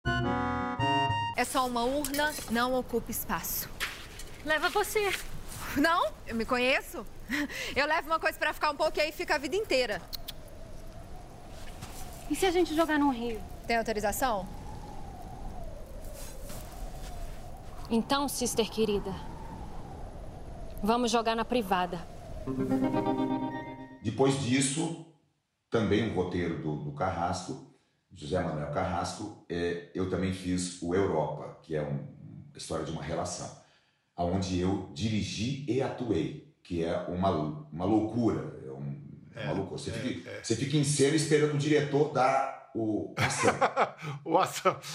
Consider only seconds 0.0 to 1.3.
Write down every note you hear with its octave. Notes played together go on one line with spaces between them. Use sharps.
C2 B2 F4 F#6
E1 F#3 B3 C#4
A#2 C#3 D4 A#5
G#2 A#5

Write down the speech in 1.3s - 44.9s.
É só uma urna, não ocupa espaço. Leva você. Não, eu me conheço. Eu levo uma coisa para ficar um pouco e aí fica a vida inteira. E se a gente jogar no rio? Tem autorização? Então, sister querida, vamos jogar na privada. Depois disso, também o roteiro do, do Carrasco, José Manuel Carrasco, é, eu também fiz o Europa, que é um, uma história de uma relação, aonde eu dirigi e atuei, que é uma, uma loucura, é, maluco. Você, é, fica, é. você fica em cena esperando o diretor dar o ação. o ação